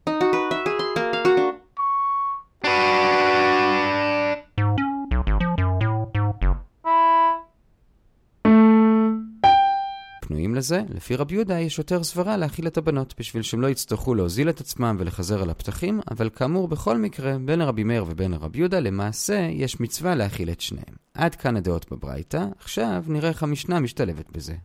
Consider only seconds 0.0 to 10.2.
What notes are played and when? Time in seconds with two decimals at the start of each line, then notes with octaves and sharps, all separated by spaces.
0.07 D#4
0.21 F#4
0.33 B4
0.51 E5
0.66 G#4
0.79 C6
0.96 A#3
1.13 F5
1.25 F#4
1.37 D4
1.78 C#6
2.64 D4 F#4 B4
4.58 G#2
4.78 C#4
5.11 B1
5.27 G#1
5.40 F3
5.58 F#2
5.81 A2
6.15 G#2
6.42 F#1
6.86 E4
8.45 A3
9.44 G5